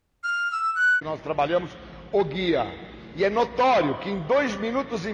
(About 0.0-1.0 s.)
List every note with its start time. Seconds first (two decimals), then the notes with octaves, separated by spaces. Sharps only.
0.24 F6
0.52 E6
0.76 F#6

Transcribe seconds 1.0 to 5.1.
nós trabalhamos, o guia. E é notório que em dois minutos e